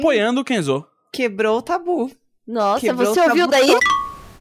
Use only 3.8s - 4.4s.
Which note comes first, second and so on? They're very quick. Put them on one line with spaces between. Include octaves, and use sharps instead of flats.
B6 D6 C#6